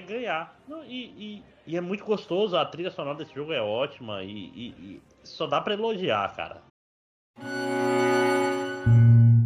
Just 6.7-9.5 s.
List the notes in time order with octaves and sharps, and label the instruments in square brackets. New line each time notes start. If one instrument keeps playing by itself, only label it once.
[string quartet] B2 C#4 F#6
[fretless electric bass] A#2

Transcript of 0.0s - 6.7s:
ganhar. E, e, e, é muito gostoso, a trilha sonora desse jogo é ótima e, e só dá pra elogiar, cara.